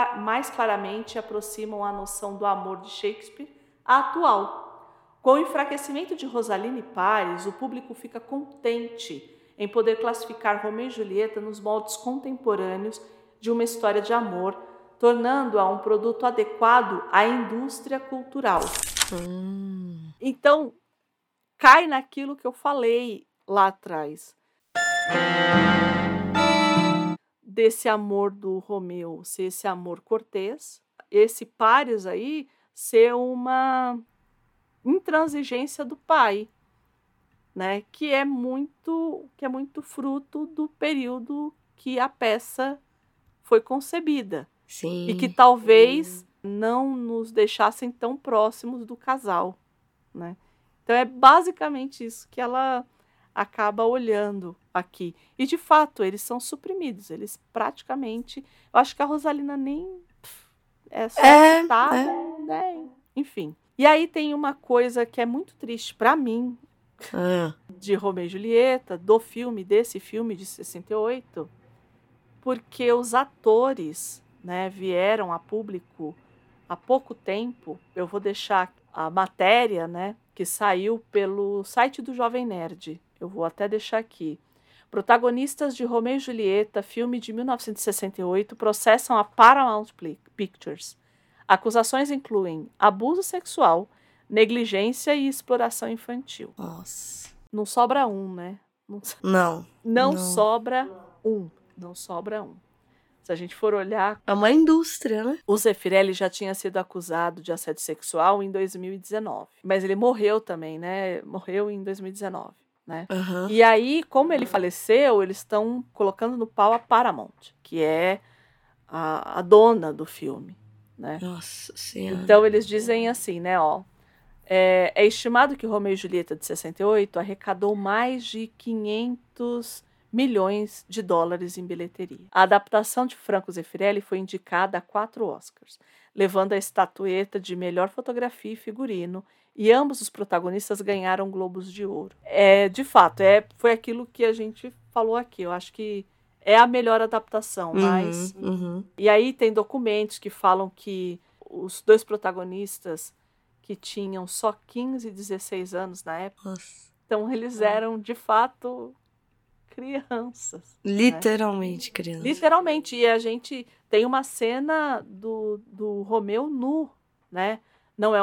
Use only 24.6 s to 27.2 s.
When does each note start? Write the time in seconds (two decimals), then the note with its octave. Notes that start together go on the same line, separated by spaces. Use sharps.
24.75 F5 A6
25.08 E3 F3 C4
25.52 F#1 G#3
26.34 D#4 E4 D5 A5 E6 F6
26.76 F3